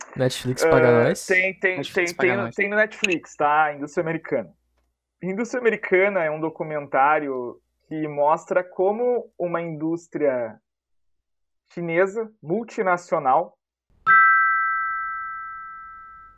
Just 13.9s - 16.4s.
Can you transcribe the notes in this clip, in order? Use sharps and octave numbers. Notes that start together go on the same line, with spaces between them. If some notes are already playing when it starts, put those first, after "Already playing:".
E6 G6 B6